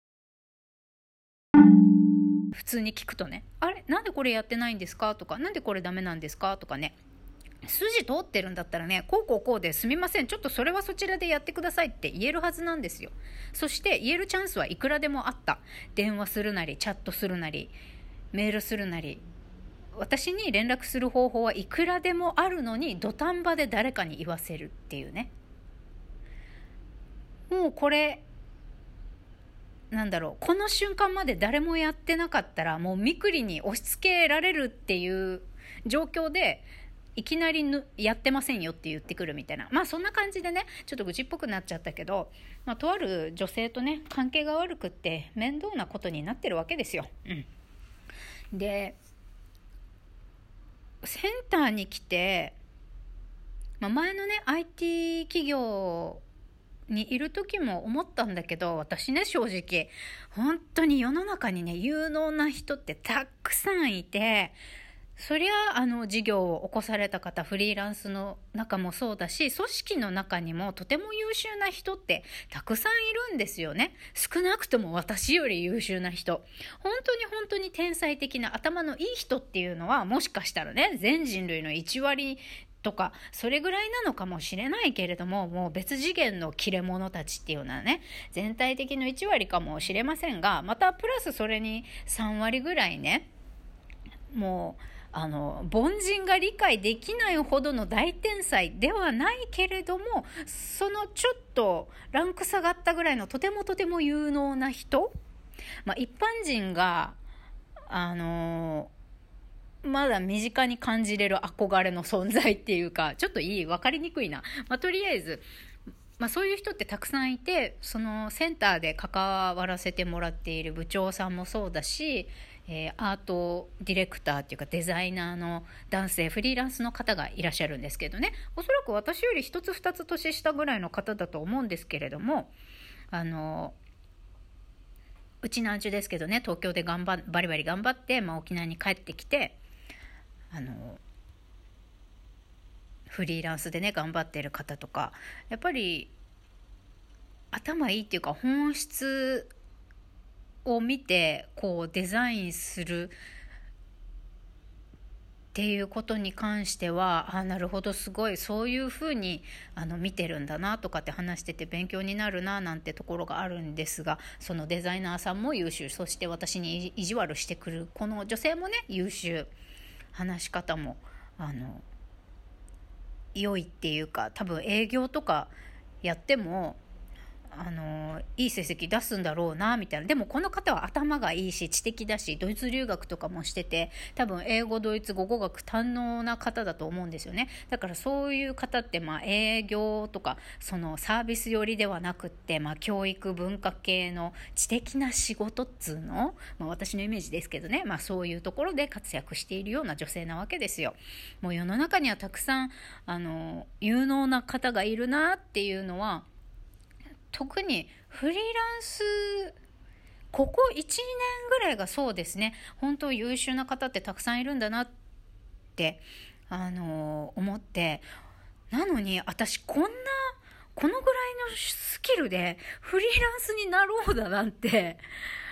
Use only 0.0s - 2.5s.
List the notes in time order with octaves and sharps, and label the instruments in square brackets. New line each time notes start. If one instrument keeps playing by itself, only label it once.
[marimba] F#3 G#3 [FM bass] D4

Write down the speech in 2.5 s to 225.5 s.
普通に聞くとね。あれ？なんでこれやってないんですか？とか、なんでこれダメなんですか？とかね。筋通ってるんだったらね、こうこうこうですみません。ちょっとそれはそちらでやってくださいって言えるはずなんですよ。そして言えるチャンスはいくらでもあった。電話するなり、チャットするなり、メールするなり、私に連絡する方法はいくらでもあるのに土壇場で誰かに言わせるっていうねもうこれ、なんだろう、この瞬間まで誰もやってなかったら、もうみくりに押し付けられるっていう状況で、いきなりぬやってませんよって言ってくるみたいな。まあそんな感じでね、ちょっと愚痴っぽくなっちゃったけど、まあとある女性とね、関係が悪くって面倒なことになってるわけですよ。うん。で、センターに来て、まあ前のね、IT 企業 にいる時も思ったんだけど、私ね、正直、本当に世の中にね、有能な人ってたくさんいて、そりゃ、あの、事業を起こされた方、フリーランスの中もそうだし、組織の中にもとても優秀な人ってたくさんいるんですよね。少なくとも私より優秀な人。本当に本当に天才的な頭のいい人っていうのは、もしかしたらね、全人類の1割 とか、それぐらいなのかもしれないけれども、もう別次元の切れ者たちっていうのはね、全体的の1割かもしれませんが、またプラスそれに3割ぐらいね、もう、あの、凡人が理解できないほどの大天才ではないけれども、そのちょっとランク下がったぐらいのとてもとても有能な人まあ、一般人が、あのまだ身近に感じれる憧れの存在っていうか、ちょっといいわかりにくいな。まあ、とりあえず、まあそういう人ってたくさんいて、そのセンターで関わらせてもらっている部長さんもそうだし、えー、アートディレクターっていうかデザイナーの男性、フリーランスの方がいらっしゃるんですけどね、おそらく私より一つ二つ年下ぐらいの方だと思うんですけれども、あの、うちなんちゅですけどね、東京で頑張、バリバリ頑張って、まあ沖縄に帰ってきて、あの、フリーランスでね、頑張ってる方とか、やっぱり、頭いいっていうか、本質を見て、こう、デザインするっていうことに関しては、あ、なるほど、すごい、そういうふうに、あの、見てるんだな、とかって話してて勉強になるな、なんてところがあるんですが、そのデザイナーさんも優秀、そして私に意地悪してくる、この女性もね、優秀。話し方も、あの、良いっていうか、多分営業とかやっても、あの、いい成績出すんだろうな、みたいな。でもこの方は頭がいいし、知的だし、ドイツ留学とかもしてて、多分英語、ドイツ語、語学堪能な方だと思うんですよね。だからそういう方って、まあ営業とか、そのサービス寄りではなくって、まあ教育、文化系の知的な仕事っつうの、まあ私のイメージですけどね、まあそういうところで活躍しているような女性なわけですよ。もう世の中にはたくさん、あの、有能な方がいるなっていうのは、特にフリーランス、ここ1、2年 ぐらいがそうですね。本当優秀な方ってたくさんいるんだなって、あのー、思って、なのに私こんな、このぐらいのスキルでフリーランスになろうだなんて、